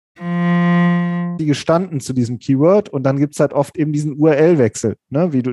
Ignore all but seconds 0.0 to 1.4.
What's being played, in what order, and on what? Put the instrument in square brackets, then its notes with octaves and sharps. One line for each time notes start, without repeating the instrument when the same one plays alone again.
[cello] F3